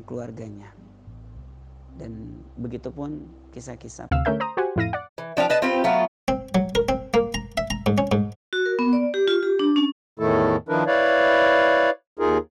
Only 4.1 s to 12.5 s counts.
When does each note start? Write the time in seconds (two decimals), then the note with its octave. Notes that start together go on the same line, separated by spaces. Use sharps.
4.11 D2 C3 F5 E6 F6
4.25 D3 A3 C#4 A#4 E5 G6
4.40 C5 A#5 D#6
4.57 F#4 G4 C5 F#5 G#5
4.76 F2 A2 E4 F5 A#6 D#7
4.93 D5 F#5
5.18 E3
5.37 F3 D4 G4 F5
5.50 B4 D#5 A5
5.62 C4 F4 G4 B4
5.84 F#3 A3 B3 F4
6.28 C4
6.55 F#3
6.75 A#4
6.89 C4
7.14 A#3
7.34 A#5
7.57 E5
7.70 A#5
7.86 G#2
7.98 C#4
8.12 G#2
8.53 F#4
8.66 A#4
8.79 B3
8.93 D5
9.14 G4
9.28 F4
9.43 G4
9.59 D4
9.76 C#4
10.19 E2 A2 D#3 A3 E4 A4
10.69 D#3 F3 D4 E4 A#4 B4
10.87 E4 B4 C#5 D5 F5
12.19 D#2 D#4 F4 G#4 A#4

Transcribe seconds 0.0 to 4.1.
keluarganya. Dan begitupun kisah-kisah